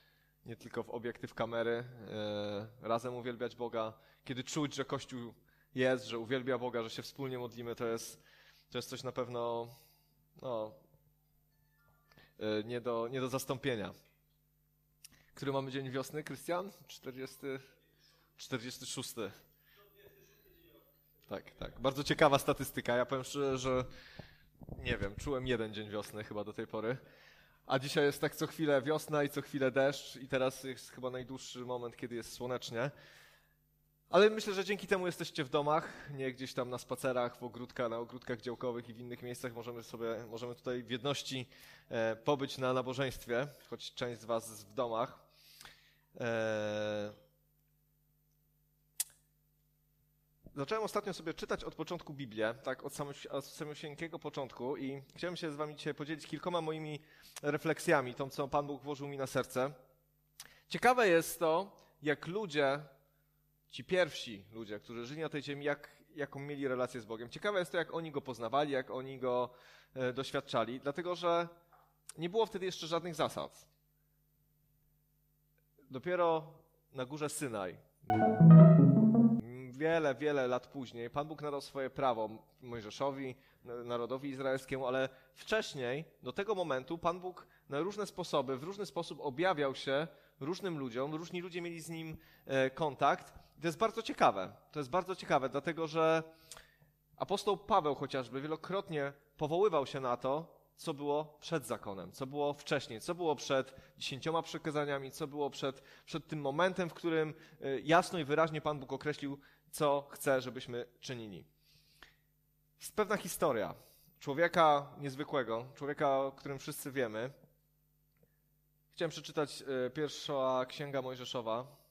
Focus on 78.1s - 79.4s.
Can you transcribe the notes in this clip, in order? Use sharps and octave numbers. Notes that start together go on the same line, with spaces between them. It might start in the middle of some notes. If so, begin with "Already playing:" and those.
Already playing: A2 F#5
A3
E3
D#5
F#3 E5
C#3
A3
A#3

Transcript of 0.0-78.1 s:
nie tylko w obiektyw kamery, e, razem uwielbiać Boga. Kiedy czuć, że Kościół jest, że uwielbia Boga, że się wspólnie modlimy, to jest, to jest coś na pewno no, e, nie, do, nie do zastąpienia. Który mamy dzień wiosny, Krystian? 40, 46. Tak, tak. Bardzo ciekawa statystyka. Ja powiem szczerze, że nie wiem, czułem jeden dzień wiosny chyba do tej pory. A dzisiaj jest tak co chwilę wiosna i co chwilę deszcz i teraz jest chyba najdłuższy moment, kiedy jest słonecznie. Ale myślę, że dzięki temu jesteście w domach, nie gdzieś tam na spacerach, w ogródkach, na ogródkach działkowych i w innych miejscach. Możemy sobie, możemy tutaj w jedności e, pobyć na nabożeństwie, choć część z was jest w domach. E... Zacząłem ostatnio sobie czytać od początku Biblię, tak od, samosieńkiego początku i chciałem się z wami dzisiaj podzielić kilkoma moimi refleksjami, tą, co Pan Bóg włożył mi na serce. Ciekawe jest to, jak ludzie ci pierwsi ludzie, którzy żyli na tej ziemi, jak, jaką mieli relację z Bogiem. Ciekawe jest to, jak oni go poznawali, jak oni go e, doświadczali, dlatego że nie było wtedy jeszcze żadnych zasad. Dopiero na górze Synaj,